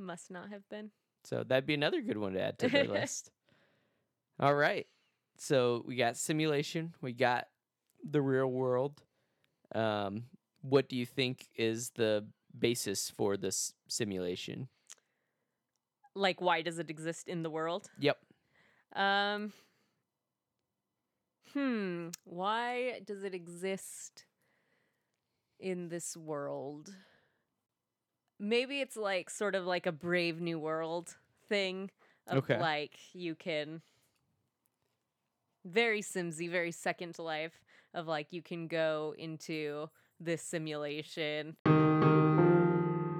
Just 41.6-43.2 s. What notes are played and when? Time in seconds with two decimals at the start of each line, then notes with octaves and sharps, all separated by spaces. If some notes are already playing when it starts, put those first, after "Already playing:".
41.66 D#3
42.02 D#3
42.38 F3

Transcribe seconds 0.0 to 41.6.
Must not have been. So that'd be another good one to add to the list. All right. So we got simulation. We got the real world. Um, what do you think is the basis for this simulation? Like, why does it exist in the world? Yep. Um. Hmm. Why does it exist in this world? Maybe it's like sort of like a brave new world thing of Okay. like you can very simsy, very second life of like you can go into this simulation